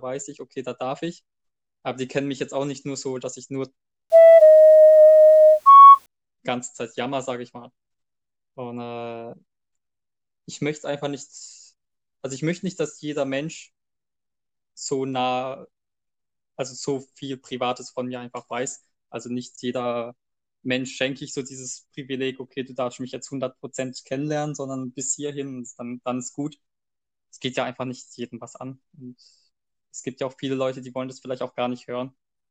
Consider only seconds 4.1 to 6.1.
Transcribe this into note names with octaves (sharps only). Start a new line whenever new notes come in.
E5
D#5
C#6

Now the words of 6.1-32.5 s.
ganze Zeit jammer, sage ich mal. Und äh, ich möchte einfach nicht, also ich möchte nicht, dass jeder Mensch so nah, also so viel Privates von mir einfach weiß. Also nicht jeder Mensch schenke ich so dieses Privileg, okay, du darfst mich jetzt 100% kennenlernen, sondern bis hierhin, dann, dann ist gut. Es geht ja einfach nicht jedem was an. Und es gibt ja auch viele Leute, die wollen das vielleicht auch gar nicht hören.